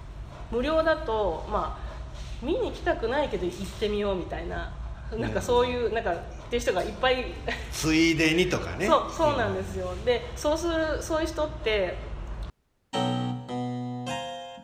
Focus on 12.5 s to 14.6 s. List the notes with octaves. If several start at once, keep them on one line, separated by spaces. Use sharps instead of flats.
B1 F#3 C#4 A4 G5 A#5
B2
C5 F5 G#5 A#5